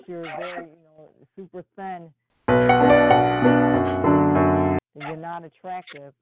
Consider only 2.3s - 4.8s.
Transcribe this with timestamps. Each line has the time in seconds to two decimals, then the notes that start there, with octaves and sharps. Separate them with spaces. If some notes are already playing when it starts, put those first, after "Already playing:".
2.48 B1 B4
2.69 F#5
2.80 B2 B3 D4
2.90 D5
3.11 B1 F#5
3.42 B2 B3 D4
3.74 F#2
4.04 D3 F#3 D4
4.35 F#2